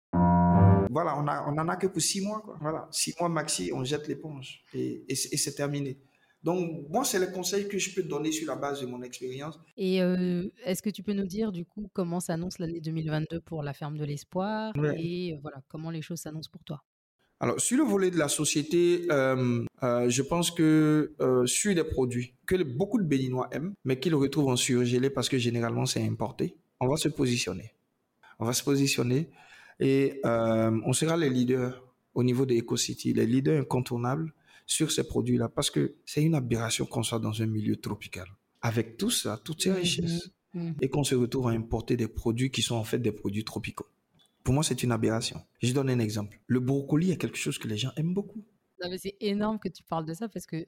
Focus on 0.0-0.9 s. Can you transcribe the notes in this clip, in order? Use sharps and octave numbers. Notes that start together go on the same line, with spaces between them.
F2
G2